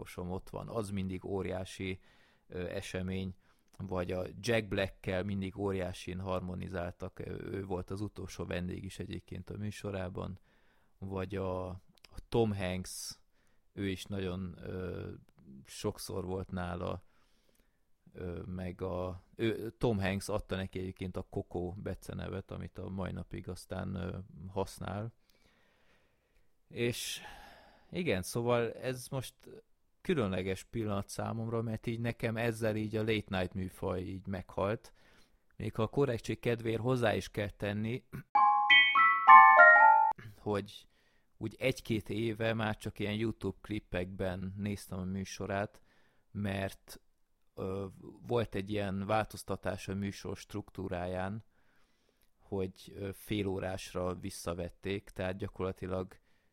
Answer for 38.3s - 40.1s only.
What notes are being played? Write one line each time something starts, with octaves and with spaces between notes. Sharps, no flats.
G#5 C6 C#6
B6 C#7 D#7 G7
C#6 E6 B6
G5 A5 C6 D6 A6 C#7
D#5 F5 F6 A#6
G#5 A5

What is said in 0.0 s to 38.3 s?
ott van, az mindig óriási esemény, vagy a Jack Black-kel mindig óriásin harmonizáltak, ő volt az utolsó vendég is egyébként a műsorában, vagy a, a Tom Hanks, ő is nagyon ö, sokszor volt nála, ö, meg a ő, Tom Hanks adta neki egyébként a Coco becenevet, amit a mai napig aztán ö, használ, és igen, szóval ez most különleges pillanat számomra, mert így nekem ezzel így a late night műfaj így meghalt. Még ha a korrektség kedvéért hozzá is kell tenni,